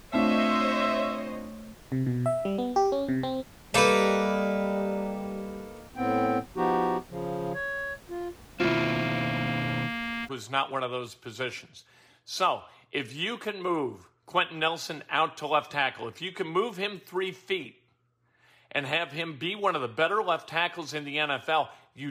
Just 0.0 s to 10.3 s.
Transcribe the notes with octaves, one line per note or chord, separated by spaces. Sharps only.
A3 C4 D4 F4 C5 C#5 D#5 E5
C3
B2
E5
G3
B3
G4
C#4
C3
C4
G3 A#3 D#4 A4 B4
A2 B3 C4 G5
F3 B3 D#4 F#4 G4
C#3 F3
C#5
F4
B2 D#3 A#3 C4 E4 F4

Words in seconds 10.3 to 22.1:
was not one of those positions. So, if you can move Quenton Nelson out to left tackle, if you can move him three feet and have him be one of the better left tackles in the NFL, you